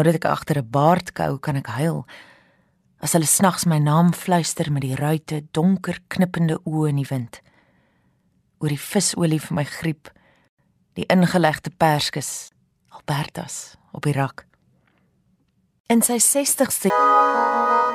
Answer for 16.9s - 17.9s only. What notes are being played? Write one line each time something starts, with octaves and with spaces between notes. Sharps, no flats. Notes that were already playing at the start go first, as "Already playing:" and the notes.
Already playing: G#4 B4 D#5
C#4
C#4
A#3
A#3
A#3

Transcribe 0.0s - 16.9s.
dat ek agter 'n baard kou, kan ek huil as hulle snags my naam fluister met die ruite donker knippende oë in die wind. Oor die visolie vir my griep, die ingelegde perskes, Albertas op die rak. In sy 60ste